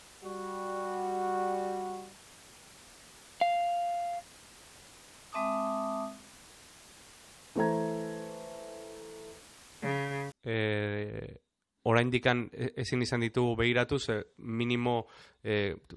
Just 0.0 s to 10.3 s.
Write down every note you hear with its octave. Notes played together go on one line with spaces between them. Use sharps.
G3 F#4
F5
G#3 C4 E5 A5 D6 D#6
E3 A3 C5 A#5 G#6
C#3